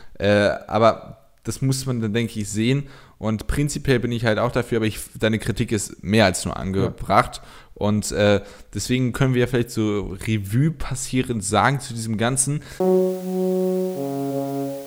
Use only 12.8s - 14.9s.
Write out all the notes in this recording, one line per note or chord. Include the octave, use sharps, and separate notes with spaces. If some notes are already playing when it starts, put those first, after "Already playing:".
Already playing: F#3
F#3
C#3
C#3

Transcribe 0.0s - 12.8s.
Äh, aber das muss man dann, denke ich, sehen. Und prinzipiell bin ich halt auch dafür, aber ich, deine Kritik ist mehr als nur angebracht. Ja. Und äh, deswegen können wir vielleicht so Revue passierend sagen zu diesem Ganzen,